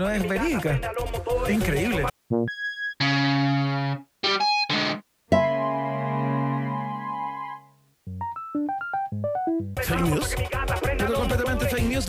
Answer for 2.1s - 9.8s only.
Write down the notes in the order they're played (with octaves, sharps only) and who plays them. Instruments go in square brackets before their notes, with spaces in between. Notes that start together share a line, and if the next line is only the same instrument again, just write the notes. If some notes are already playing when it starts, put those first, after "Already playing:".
[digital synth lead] A#2
G#6
G#6
[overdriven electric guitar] C#3
G3 G4
G#5
D3 G#3
[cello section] C#3 G#3 A#3 [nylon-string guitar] E5 [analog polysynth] G#5 B5 C6
[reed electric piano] F#2
A#5
E6
D4
G5
F6
G5
G#2
D5
F#5
E4
G2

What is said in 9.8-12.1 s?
Fake news. Pero completamente fake news.